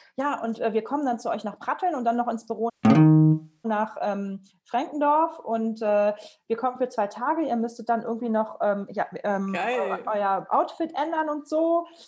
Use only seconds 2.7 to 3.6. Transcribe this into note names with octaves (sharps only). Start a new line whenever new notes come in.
A2
C#3
D#3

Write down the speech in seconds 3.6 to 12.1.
nach ähm, Frankendorf. Und äh, wir kommen für zwei Tage. Ihr müsstet dann irgendwie noch ähm, ja, ähm, euer Outfit ändern und so.